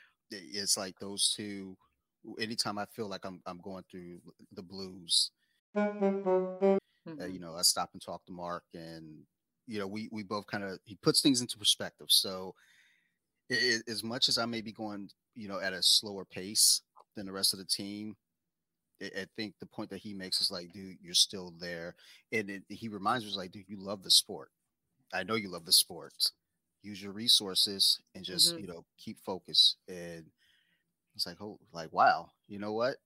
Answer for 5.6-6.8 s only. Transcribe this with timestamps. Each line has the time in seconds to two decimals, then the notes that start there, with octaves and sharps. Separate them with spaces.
5.76 G#3
6.01 G3
6.25 F#3
6.62 G3